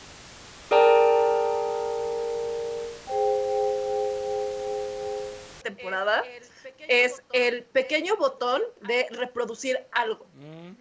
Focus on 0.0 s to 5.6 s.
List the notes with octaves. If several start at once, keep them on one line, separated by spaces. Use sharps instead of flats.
G#4 A#4 D5 G5 A5 A#5
G#4 C5 G5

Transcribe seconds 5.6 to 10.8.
temporada es el pequeño botón de reproducir algo. Mm.